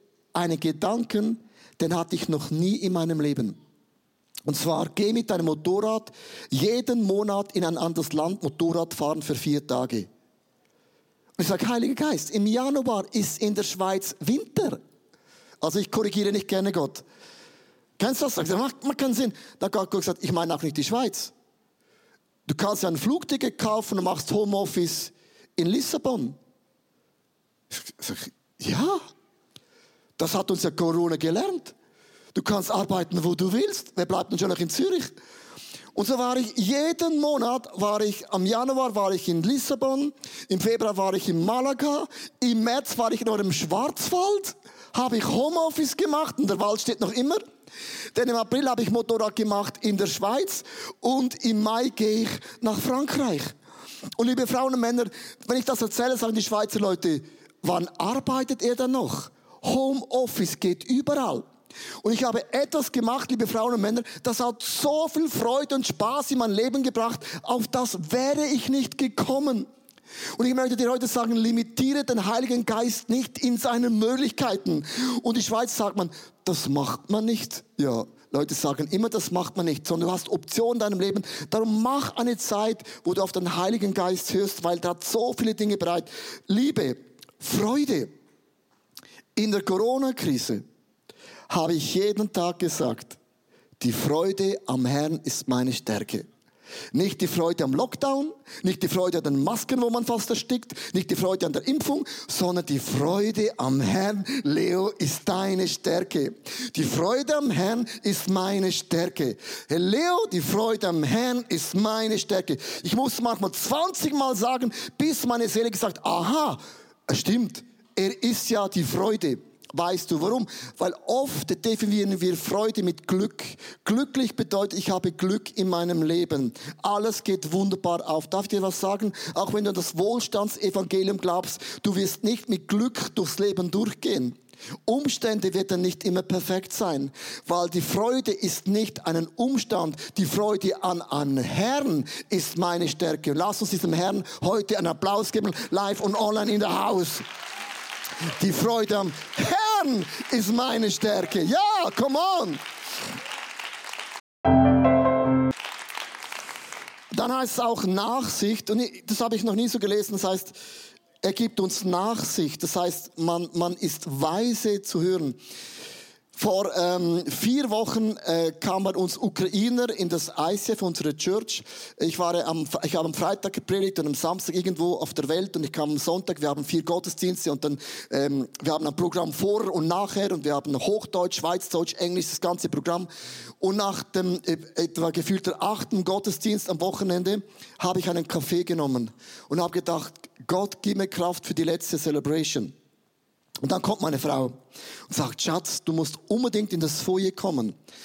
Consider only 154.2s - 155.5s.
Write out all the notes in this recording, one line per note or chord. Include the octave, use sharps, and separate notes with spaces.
F1 F2 C3 E5 G5
D5 F5
C5 E5
C5 E5
C3